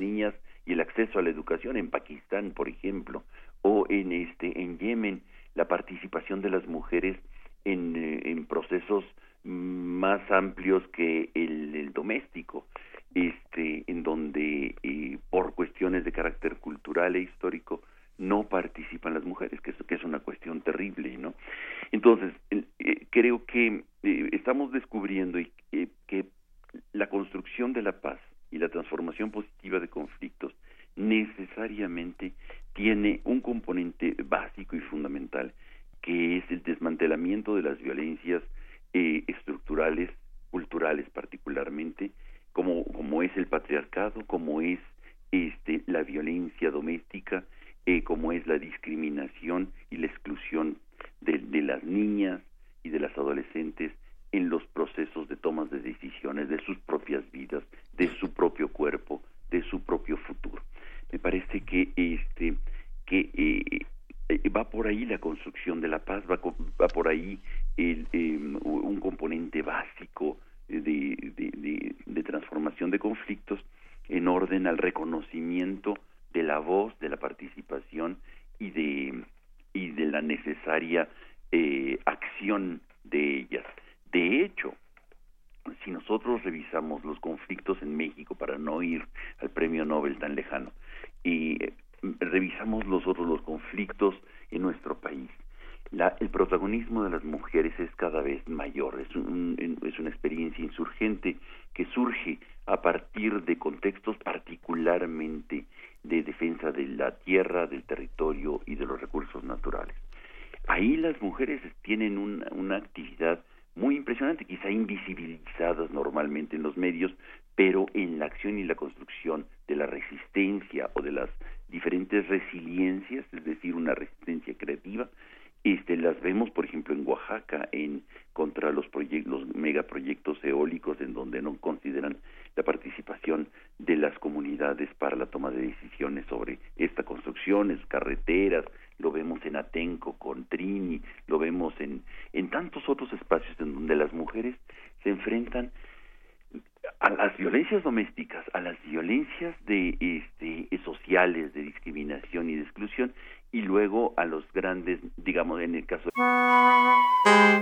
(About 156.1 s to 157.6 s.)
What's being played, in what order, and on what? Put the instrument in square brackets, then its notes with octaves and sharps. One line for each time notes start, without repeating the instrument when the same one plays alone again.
[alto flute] B3 [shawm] C#6
[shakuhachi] B5
[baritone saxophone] G#3 [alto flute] G4 [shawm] C5